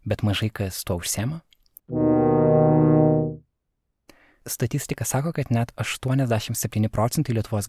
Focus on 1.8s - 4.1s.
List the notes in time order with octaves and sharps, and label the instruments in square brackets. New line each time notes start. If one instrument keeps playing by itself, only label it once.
[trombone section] D#2 B2 D#3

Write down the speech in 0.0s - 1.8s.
bet mažai kas tuo užsiema.